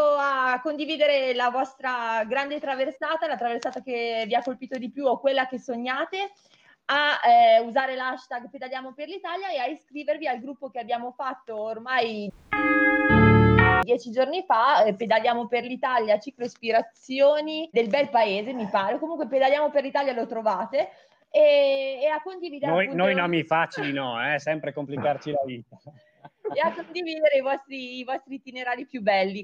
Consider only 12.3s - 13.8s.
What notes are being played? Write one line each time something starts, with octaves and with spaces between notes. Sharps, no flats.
D4 D#4 G#4 C5
D2 A2 F#3 D4 F4 A4 F5
F#4 A#4 C5 F#5 D6